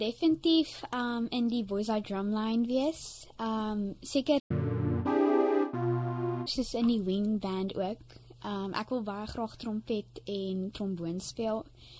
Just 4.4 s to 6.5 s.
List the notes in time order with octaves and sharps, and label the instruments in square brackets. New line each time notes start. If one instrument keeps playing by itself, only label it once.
[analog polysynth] F#2 A#2 D3
C4 D4 E4 G4 G#4
B2 F4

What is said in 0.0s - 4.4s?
definitief ehm um, in die Boys High drumline wees. Ehm um, seker